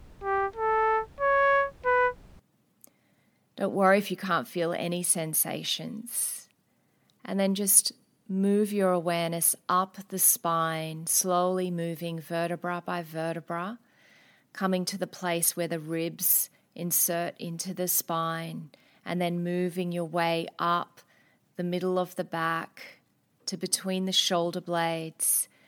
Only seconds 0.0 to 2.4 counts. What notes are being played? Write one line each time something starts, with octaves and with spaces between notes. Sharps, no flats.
G4
A4
C#5
B4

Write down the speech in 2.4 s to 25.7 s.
Don't worry if you can't feel any sensations. And then just move your awareness up the spine, slowly moving vertebra by vertebra, coming to the place where the ribs insert into the spine, and then moving your way up the middle of the back to between the shoulder blades